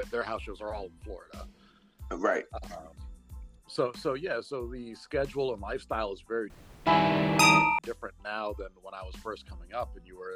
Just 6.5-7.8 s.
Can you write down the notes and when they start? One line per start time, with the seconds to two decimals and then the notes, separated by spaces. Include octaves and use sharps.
6.87 D#3 G3 E4 E5 G#5 B5
7.39 A5 A#5 D#6 D7